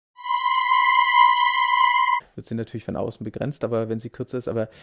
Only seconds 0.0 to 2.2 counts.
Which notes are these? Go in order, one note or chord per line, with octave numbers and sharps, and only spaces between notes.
B5 C6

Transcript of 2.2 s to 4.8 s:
wird sie natürlich von außen begrenzt, aber wenn sie kürzer ist, aber